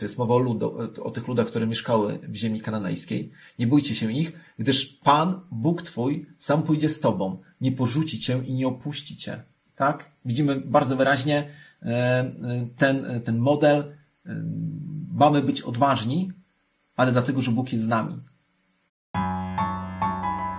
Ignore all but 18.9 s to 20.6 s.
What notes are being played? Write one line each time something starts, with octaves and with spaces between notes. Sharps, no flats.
F#2 G#5 B5
F#2 A5 C#6
F#2 A5 C#6
G#5 B5
B5